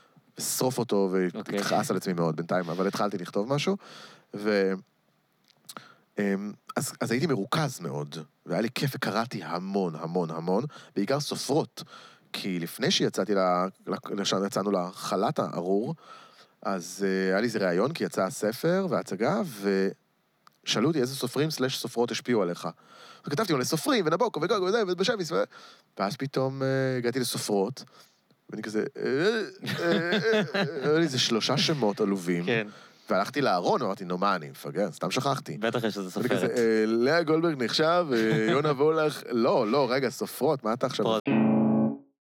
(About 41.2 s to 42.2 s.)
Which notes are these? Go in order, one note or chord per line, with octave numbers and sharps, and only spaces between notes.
A2 C#3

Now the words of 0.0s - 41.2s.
אשרוף אותו אוקיי. ואכעס על עצמי מאוד בינתיים, אבל התחלתי לכתוב משהו. ו... אמ, אז, אז הייתי מרוכז מאוד, והיה לי כיף וקראתי המון, המון, המון, בעיקר סופרות. כי לפני שיצאתי. ל- יצאנו לחל"ת הארור, אז uh, היה לי איזה ראיון, כי יצא הספר וההצגה, ושאלו אותי איזה סופרים סלש סופרות השפיעו עליך. וכתבתי מלא סופרים, ונבוקו, וגוגו, וזה, ובשביס, ו... ואז פתאום uh, הגעתי לסופרות, ואני כזה, אה, היו לי איזה שלושה שמות עלובים, כן. והלכתי לארון, אמרתי, נו, מה, אני מפגר? סתם שכחתי. בטח יש איזה אני כזה, סופרת. אה, לאה גולדברג נחשב, יונה וולך, לא, לא, רגע, סופרות, מה אתה עכשיו.